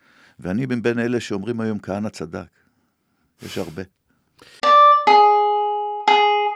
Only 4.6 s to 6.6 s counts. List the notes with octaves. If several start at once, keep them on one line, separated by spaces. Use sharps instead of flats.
D5
G#4
G#4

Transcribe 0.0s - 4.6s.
ואני בין אלה שאומרים היום כהנא צדק. יש הרבה.